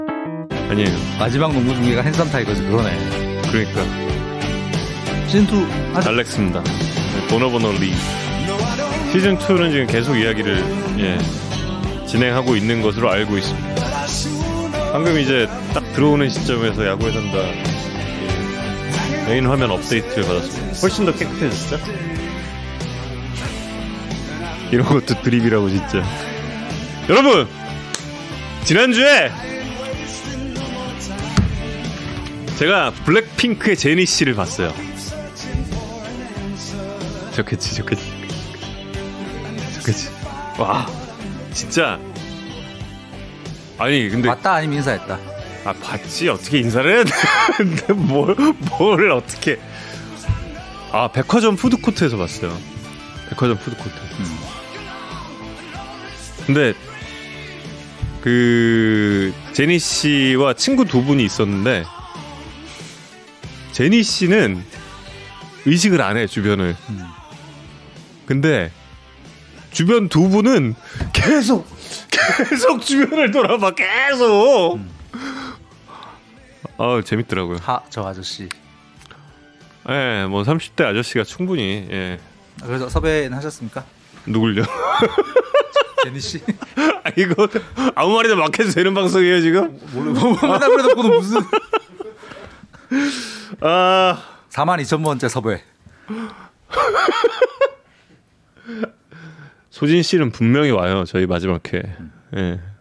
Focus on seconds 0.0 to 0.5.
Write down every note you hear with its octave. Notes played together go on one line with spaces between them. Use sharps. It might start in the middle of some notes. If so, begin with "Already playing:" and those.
Already playing: D#4
C#4 E4 A4
E3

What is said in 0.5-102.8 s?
아니에요. 마지막 농구 중계가 헨산 타이거즈 그러네. 그러니까 시즌2 아직 알렉스입니다. 보너보너 리. 시즌 2는 지금 계속 이야기를 예, 진행하고 있는 것으로 알고 있습니다. 방금 이제 딱 들어오는 시점에서 야구에 산다 예, 메인 화면 업데이트를 받았습니다. 훨씬 더 깨끗해졌죠? 이런 것도 드립이라고 진짜. 여러분 지난주에 제가 블랙핑크의 제니 씨를 봤어요. 좋겠지, 좋겠지. 좋겠지. 와, 진짜. 아니, 근데, 맞다 아니면 인사했다. 아, 봤지? 어떻게 인사를 해? 근데 뭘, 뭘 어떻게. 아, 백화점 푸드코트에서 봤어요. 백화점 푸드코트. 근데, 그, 제니 씨와 친구 두 분이 있었는데, 제니 씨는 의식을 안 해, 주변을. 음. 근데 주변 두 분은 계속 계속 주변을 돌아봐 계속. 아 재밌더라고요. 하저 아저씨. 예, 뭐 30대 아저씨가 충분히 예. 아, 그래서 섭외는 하셨습니까? 누굴요? 제니 씨. 아 이거 아무 말이나 막 해도 되는 방송이에요 지금? 뭐나 그래놓고는 무슨 아 4만 2천 번째 섭외. 소진 씨는 분명히 와요. 저희 마지막 회. 예.